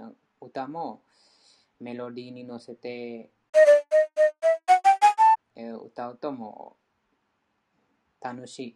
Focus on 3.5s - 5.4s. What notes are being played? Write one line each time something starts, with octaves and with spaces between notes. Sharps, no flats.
D#5
D5
D#5
D#5
E5
F#5
G5
G#5
A5